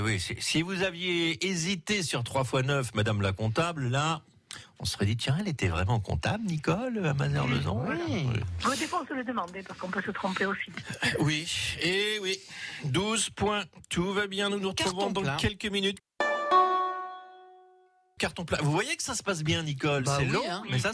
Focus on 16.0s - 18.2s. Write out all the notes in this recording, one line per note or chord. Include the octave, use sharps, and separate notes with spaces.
D5
F#4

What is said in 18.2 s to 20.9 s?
Carton plat. Vous voyez que ça se passe bien, Nicole. Bah c'est oui, long, hein. mais ça, Oui,